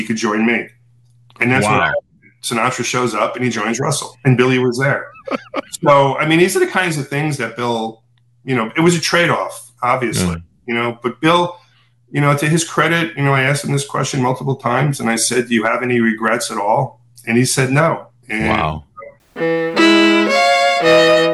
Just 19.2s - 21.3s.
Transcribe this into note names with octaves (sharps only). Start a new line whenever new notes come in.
E3
G#3 E4
C#5 F5
E3 D#5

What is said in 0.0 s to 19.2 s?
could join me. And that's what Wow. happened. Sinatra shows up and he joins Russell, and Billy was there. so, I mean, these are the kinds of things that Bill, you know, it was a trade off, obviously, yeah. you know, but Bill, you know, to his credit, you know, I asked him this question multiple times and I said, Do you have any regrets at all? And he said, No. And wow.